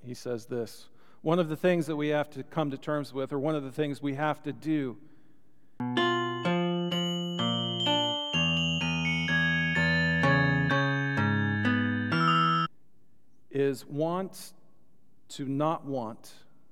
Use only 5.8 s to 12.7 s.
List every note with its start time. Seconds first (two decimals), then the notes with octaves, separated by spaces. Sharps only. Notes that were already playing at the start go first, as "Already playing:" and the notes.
Already playing: B2
5.97 F4 F#7
6.45 F3
6.91 F3 F#7
7.39 A#2 G7
7.80 G7
7.86 D4 F#7
8.33 E2 F7
8.57 F#7
8.81 E2 D#7
9.05 C#7
9.28 E2 G#6
9.75 E2 A6
10.23 C#3 G#6
10.70 C#3 G6
11.17 G#2
11.65 B3
12.12 E3 F6
12.20 E6
12.28 D#6
12.35 E6